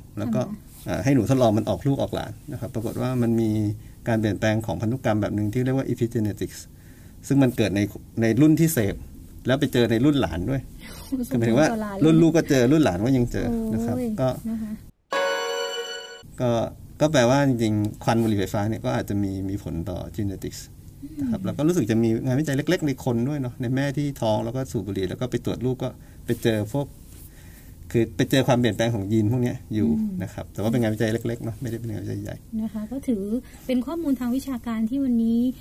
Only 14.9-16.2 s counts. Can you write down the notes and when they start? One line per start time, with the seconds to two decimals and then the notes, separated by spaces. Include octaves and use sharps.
15.13 F#3 G#3 A#4 B4 C#5 F#6